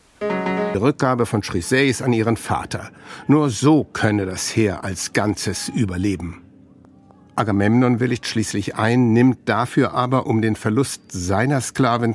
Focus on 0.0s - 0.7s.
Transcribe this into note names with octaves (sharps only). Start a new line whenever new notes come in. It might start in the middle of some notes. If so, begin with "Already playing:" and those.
G#3
F#3
F#3
G#3